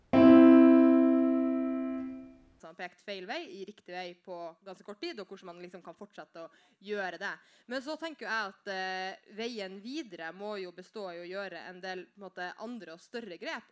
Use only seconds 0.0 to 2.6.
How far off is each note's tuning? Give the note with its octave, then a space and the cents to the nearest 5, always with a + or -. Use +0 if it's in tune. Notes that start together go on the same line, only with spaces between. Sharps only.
C4 +0 E4 +0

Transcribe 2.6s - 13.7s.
som har pekt feil vei, i riktig vei på ganske kort tid, og hvordan man liksom kan fortsette å gjøre det. Men så tenker jeg at eh, veien videre må jo bestå i å gjøre en del en måte, andre og større grep.